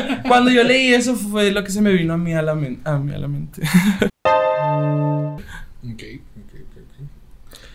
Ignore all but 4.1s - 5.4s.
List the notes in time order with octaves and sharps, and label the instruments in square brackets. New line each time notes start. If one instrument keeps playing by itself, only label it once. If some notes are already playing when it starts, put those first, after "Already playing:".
[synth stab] C5 [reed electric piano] D#5 [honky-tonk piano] A5
[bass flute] D3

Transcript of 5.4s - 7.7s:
Ok, ok, ok, ok.